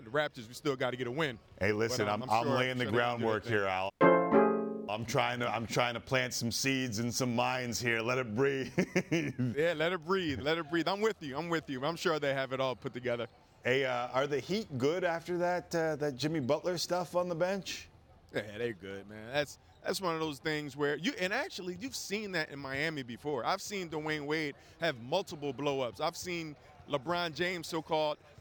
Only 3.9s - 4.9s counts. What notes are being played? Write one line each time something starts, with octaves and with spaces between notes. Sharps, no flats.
F3 C#4 E4 A4 C5
A3 C#4 G4 G#4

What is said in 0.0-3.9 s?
the Raptors. We still got to get a win. Hey, listen, I'm, I'm, I'm, sure, laying the groundwork here, Al.